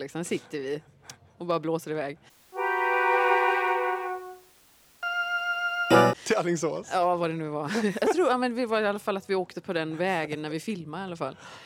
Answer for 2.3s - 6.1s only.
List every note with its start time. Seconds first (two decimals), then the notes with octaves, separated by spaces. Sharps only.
2.55 F#4 G4 B4 A#5
5.03 F5 F6
5.91 B2 F#3 G3 E4 B4 D5 G#5